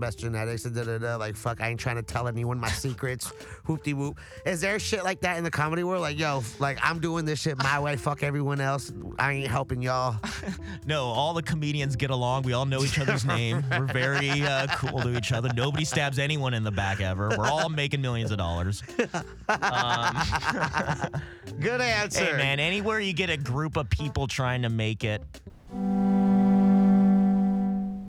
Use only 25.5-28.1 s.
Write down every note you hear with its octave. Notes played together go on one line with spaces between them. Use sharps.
G3 B3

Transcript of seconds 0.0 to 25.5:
best genetics and da da da. Like, fuck, I ain't trying to tell anyone my secrets. Whoop de whoop. Is there shit like that in the comedy world? Like, yo, like I'm doing this shit my way. Fuck everyone else. I ain't helping y'all. No, all the comedians get along. We all know each other's name. We're very uh, cool to each other. Nobody stabs anyone in the back ever. We're all making millions of dollars. Good answer. Hey, man, anywhere you get a group of people trying to make it,